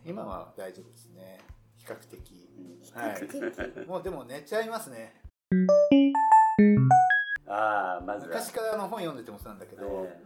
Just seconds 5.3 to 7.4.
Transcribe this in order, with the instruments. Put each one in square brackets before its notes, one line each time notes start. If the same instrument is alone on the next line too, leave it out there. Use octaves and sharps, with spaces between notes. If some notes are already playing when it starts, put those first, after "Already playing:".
[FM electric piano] F#3
D5
C#4
A5
A5
G#3
C3
F#5
G#6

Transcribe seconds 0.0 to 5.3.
今は大丈夫ですね。比較的。うん。はい。もうでも寝ちゃいますね。